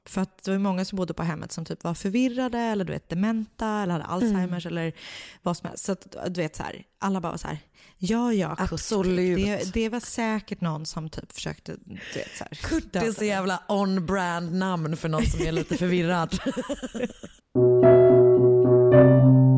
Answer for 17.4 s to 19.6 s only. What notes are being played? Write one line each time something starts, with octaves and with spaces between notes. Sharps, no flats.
B2
B2 E5
B2
B2
B2
C3 D5
C3